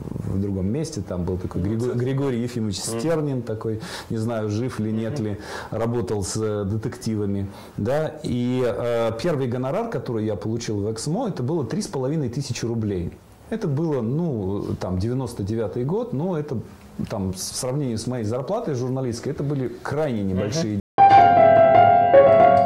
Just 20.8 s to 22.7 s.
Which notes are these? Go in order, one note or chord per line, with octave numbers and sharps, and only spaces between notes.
G5
G5
F5
E5
E5
F5
C#5
E5
F5